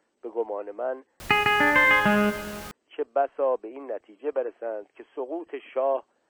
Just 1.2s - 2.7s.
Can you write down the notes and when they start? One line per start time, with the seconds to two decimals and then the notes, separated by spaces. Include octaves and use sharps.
1.31 G#4
1.46 G#4
1.60 D4
1.76 C5
1.91 G#4
2.06 G#3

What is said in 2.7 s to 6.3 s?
چه بسا به این نتیجه برسند که سقوط شاه